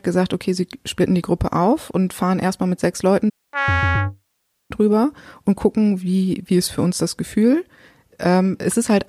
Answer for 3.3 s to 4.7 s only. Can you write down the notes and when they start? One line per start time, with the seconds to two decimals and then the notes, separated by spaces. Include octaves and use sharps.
3.55 C#4
3.68 F2
3.83 F2
3.95 G2